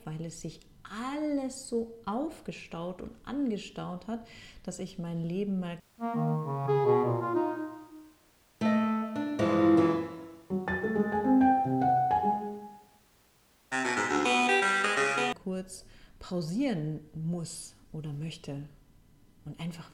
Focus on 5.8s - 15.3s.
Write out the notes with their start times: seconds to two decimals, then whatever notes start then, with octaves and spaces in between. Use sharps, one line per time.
6.00 A#3
6.15 D#3
6.43 C#3
6.68 G#4
6.86 B2
7.05 A#2
7.21 F4
7.35 D#4
8.61 A3 D#5
9.16 D4
9.39 G2 E3 F3 G#3
9.77 F#2 E3
10.50 F#3
10.68 A6
10.83 A3
10.95 G#3
11.12 G#5
11.24 C4
11.41 G5
11.65 C3
11.81 F#5
12.11 G#5
12.23 G#3
13.72 C3
13.84 B2
13.96 G#2
14.10 D2
14.25 B3
14.49 G4
14.62 G3
14.84 G#3
14.97 C#3
15.17 B3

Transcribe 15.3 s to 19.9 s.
kurz pausieren muss oder möchte und einfach